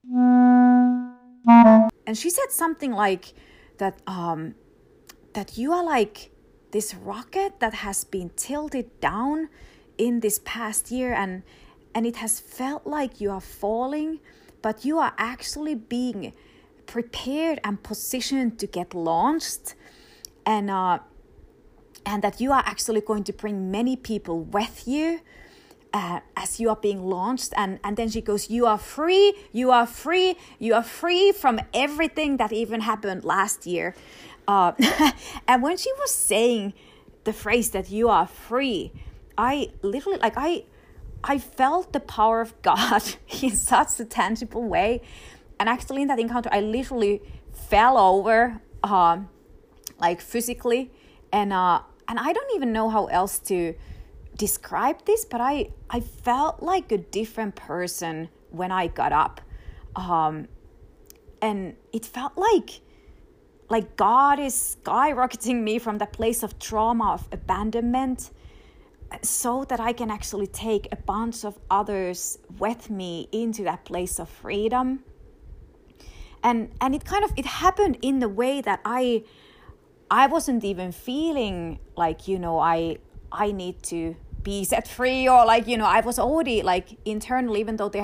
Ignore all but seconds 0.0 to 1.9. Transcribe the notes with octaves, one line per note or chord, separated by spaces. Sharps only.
B3
A#3
A3